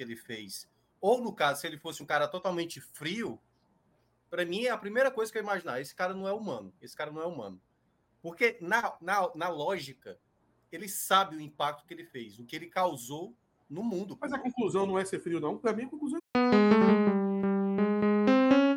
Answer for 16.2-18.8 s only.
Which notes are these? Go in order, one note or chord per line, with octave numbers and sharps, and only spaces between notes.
B3
G#3
A3
G3
G#3
G3
G3
G#3
G#3
C4
C#4